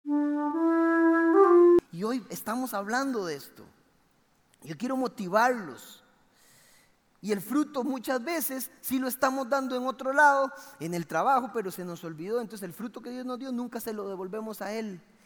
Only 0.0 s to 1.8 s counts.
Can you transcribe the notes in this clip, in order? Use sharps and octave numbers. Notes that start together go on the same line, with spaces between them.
D4
E4
G4
F4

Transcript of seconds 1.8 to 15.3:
Y hoy estamos hablando de esto. Yo quiero motivarlos. Y el fruto muchas veces sí lo estamos dando en otro lado, en el trabajo, pero se nos olvidó. Entonces el fruto que Dios nos dio nunca se lo devolvemos a Él.